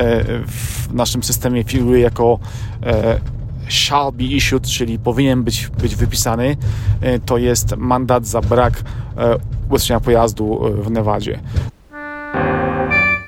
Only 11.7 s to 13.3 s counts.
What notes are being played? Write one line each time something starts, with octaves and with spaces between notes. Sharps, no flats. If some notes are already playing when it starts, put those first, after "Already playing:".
D4
G1 D#2 C4 G4
F#2 D5 D7